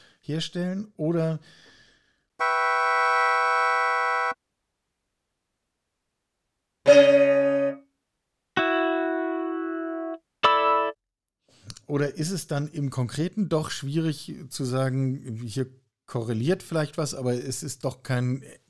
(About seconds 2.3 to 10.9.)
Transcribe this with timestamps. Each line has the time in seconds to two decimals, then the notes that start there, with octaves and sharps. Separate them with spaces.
2.40 B4 E5 G5 C#6
6.86 C#3 C#4 D#5
8.57 E4 F#4
10.44 E4 A4 D5 B5 E6